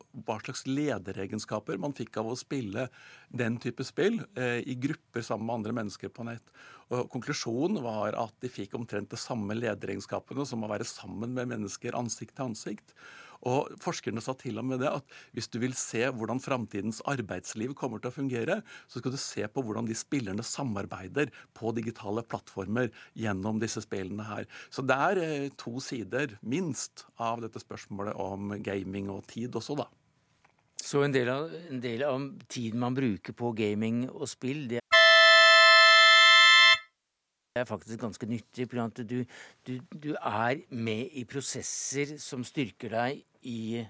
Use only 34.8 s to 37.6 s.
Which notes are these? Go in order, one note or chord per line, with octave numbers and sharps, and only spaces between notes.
E5 C6 A6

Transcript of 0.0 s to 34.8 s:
hva slags lederegenskaper man fikk av å spille den type spill eh, i grupper sammen med andre mennesker på nett. Og Konklusjonen var at de fikk omtrent de samme lederegenskapene som å være sammen med mennesker ansikt til ansikt. Og Forskerne sa til og med det at hvis du vil se hvordan framtidens arbeidsliv kommer til å fungere, så skal du se på hvordan de spillerne samarbeider på digitale plattformer gjennom disse spillene her. Så det er eh, to sider, minst, av dette spørsmålet om gaming og tid også, da. Så en del, av, en del, av, tiden man bruker på gaming og spill, det